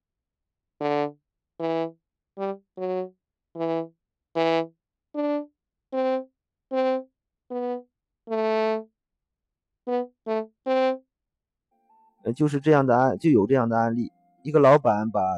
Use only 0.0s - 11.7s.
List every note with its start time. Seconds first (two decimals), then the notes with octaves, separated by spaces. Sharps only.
0.80 D3
1.60 E3
2.38 G3
2.77 F#3
3.56 E3
4.35 E3
5.15 D4
5.93 C4
6.72 C4
7.51 B3
8.29 A3
9.87 B3
10.27 A3
10.66 C4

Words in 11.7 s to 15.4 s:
呃，就是这样的案就有这样的案例，一个老板把